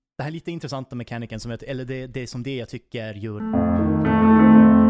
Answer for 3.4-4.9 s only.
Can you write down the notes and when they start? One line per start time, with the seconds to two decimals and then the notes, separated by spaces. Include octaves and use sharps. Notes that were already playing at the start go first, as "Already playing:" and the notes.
Already playing: A3
3.53 F2
3.79 D#3
4.05 F2 A3
4.22 A3
4.31 D#3
4.39 A3 C4
4.56 F2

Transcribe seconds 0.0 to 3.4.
det här lite intressanta mekaniken, som jag, eller det, det som det jag tycker gör